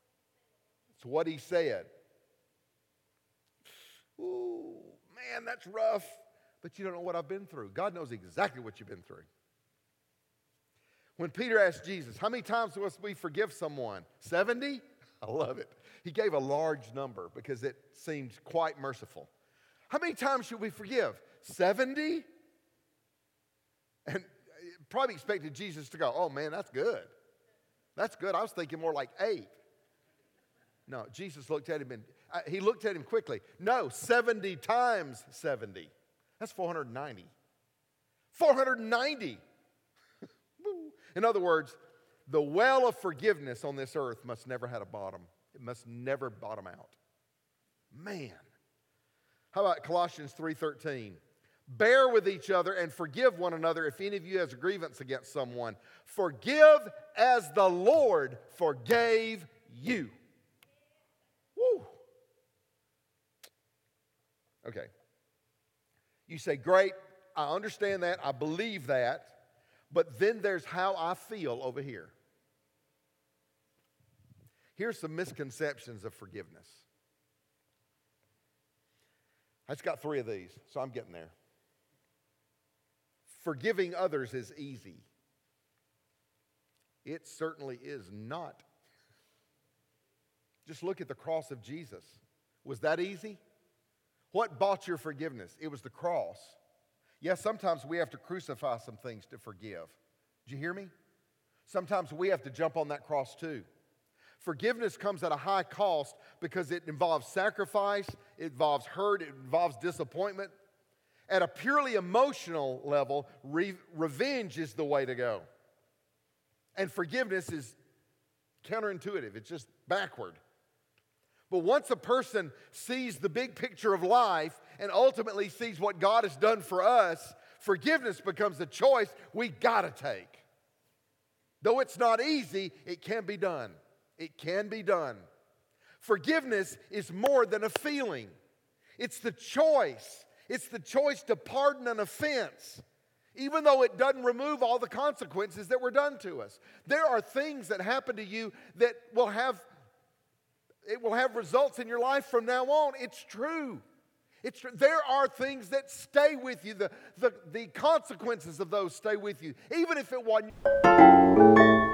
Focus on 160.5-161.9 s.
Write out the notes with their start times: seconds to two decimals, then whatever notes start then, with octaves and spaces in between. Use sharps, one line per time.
160.65 C#5
160.84 F4 A4
160.98 F#2 E4 F#5 G5
161.36 A2 C#4 G#4
161.56 G4 E5 C#6 A6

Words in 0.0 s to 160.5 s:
What he said. Ooh, Man, that's rough. But you don't know what I've been through. God knows exactly what you've been through. When Peter asked Jesus, How many times must we forgive someone? 70? I love it. He gave a large number because it seemed quite merciful. How many times should we forgive? 70? And uh, probably expected Jesus to go, Oh man, that's good. That's good. I was thinking more like eight. No, Jesus looked at him and uh, he looked at him quickly. No, 70 times 70. That's 490. 490. In other words, the well of forgiveness on this earth must never have a bottom. It must never bottom out. Man. How about Colossians 3:13? Bear with each other and forgive one another if any of you has a grievance against someone. Forgive as the Lord forgave you. Woo. Okay. You say, Great, I understand that, I believe that, but then there's how I feel over here. Here's some misconceptions of forgiveness. I just got three of these, so I'm getting there. Forgiving others is easy. It certainly is not. Just look at the cross of Jesus. Was that easy? What bought your forgiveness? It was the cross. Yes, sometimes we have to crucify some things to forgive. Did you hear me? Sometimes we have to jump on that cross too. Forgiveness comes at a high cost because it involves sacrifice, it involves hurt, it involves disappointment. At a purely emotional level, re- revenge is the way to go. And forgiveness is counterintuitive, it's just backward. But once a person sees the big picture of life and ultimately sees what God has done for us, forgiveness becomes a choice we gotta take. Though it's not easy, it can be done. It can be done. Forgiveness is more than a feeling, it's the choice. It's the choice to pardon an offense, even though it doesn't remove all the consequences that were done to us. There are things that happen to you that will have it will have results in your life from now on. It's true. It's. There are things that stay with you. The, the, the consequences of those stay with you, even if it wasn't